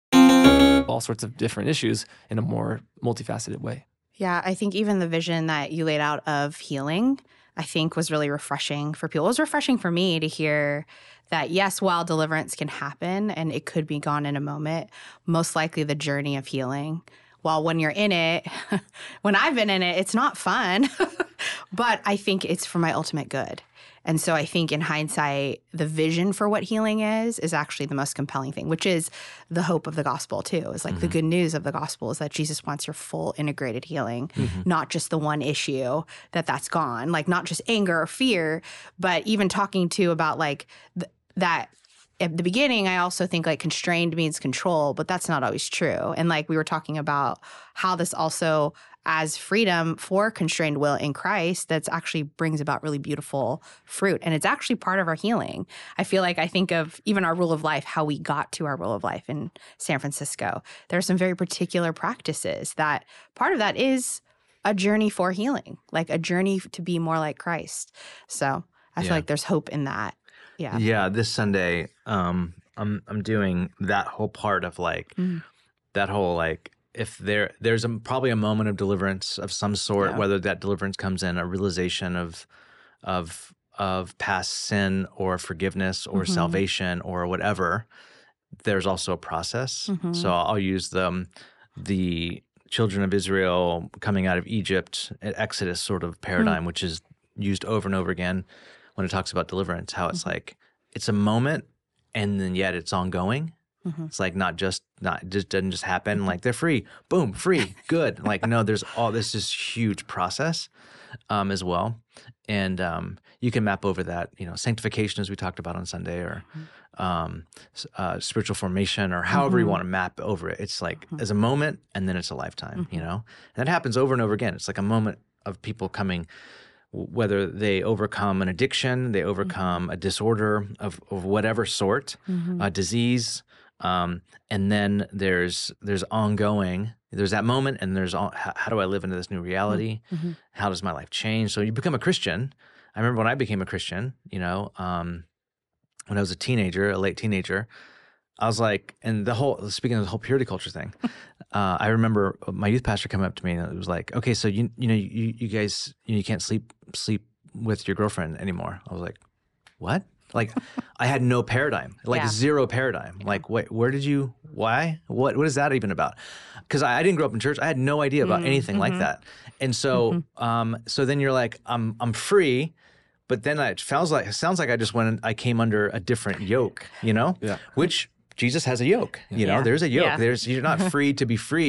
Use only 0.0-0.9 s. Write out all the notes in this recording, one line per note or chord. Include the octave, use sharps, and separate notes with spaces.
F3 C4
C4
C#2 C#4
C#4